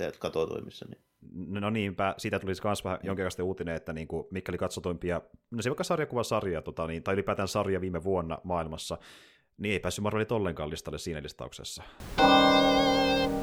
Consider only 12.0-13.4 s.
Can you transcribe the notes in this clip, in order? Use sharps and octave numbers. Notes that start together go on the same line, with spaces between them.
D#3 G3 C#4 B4 C5 F#6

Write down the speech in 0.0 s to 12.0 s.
katotoimissa. Niin. No niinpä, siitä tulisi myös vähän jonkinlaista uutinen, että niin kuin, mikä oli katsotuimpia, no se vaikka sarjakuva-sarja, tota, niin, tai ylipäätään sarja viime vuonna maailmassa, niin ei päässyt Marvelit ollenkaan listalle siinä listauksessa.